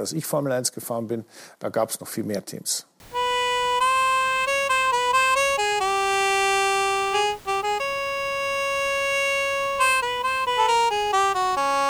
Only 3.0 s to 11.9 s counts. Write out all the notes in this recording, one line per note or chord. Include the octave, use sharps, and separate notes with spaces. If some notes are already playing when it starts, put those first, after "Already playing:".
B4
C5
C#5
C5
B4
C5
C#5
G#4
G4
G#4
G4
G#4
C#5
C5
B4
C5
B4
A4
A#4
G#4
G4
F#4
C#4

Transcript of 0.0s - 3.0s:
als ich Formel 1 gefahren bin, da gab es noch viel mehr Teams.